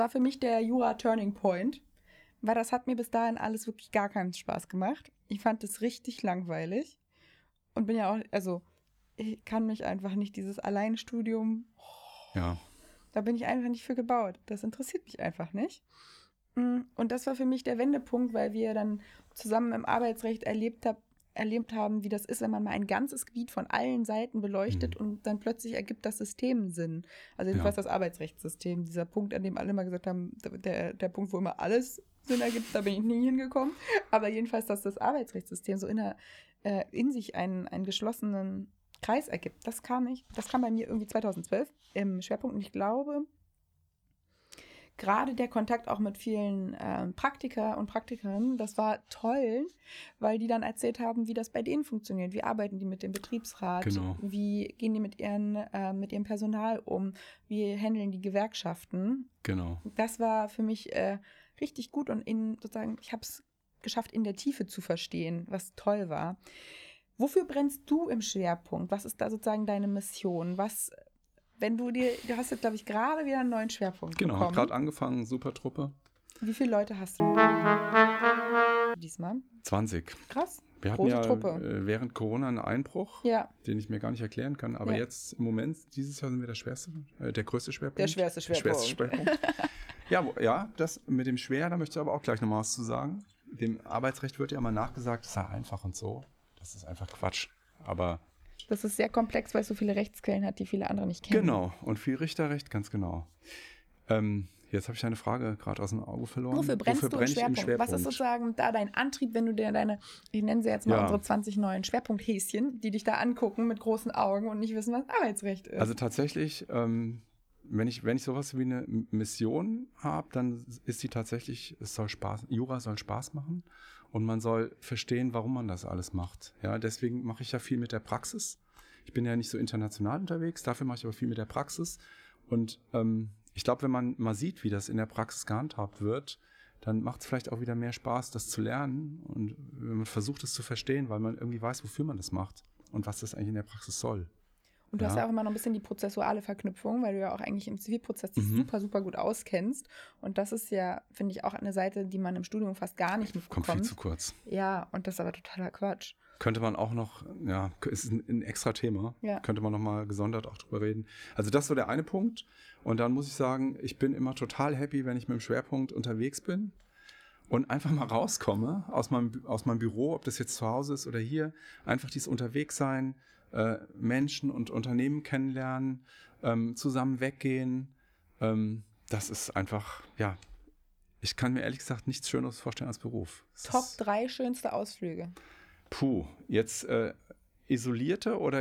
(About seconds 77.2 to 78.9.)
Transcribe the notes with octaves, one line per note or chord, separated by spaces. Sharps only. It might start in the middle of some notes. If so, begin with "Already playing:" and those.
Already playing: E3 G#3
A3
G#3
A3
A#3
A#3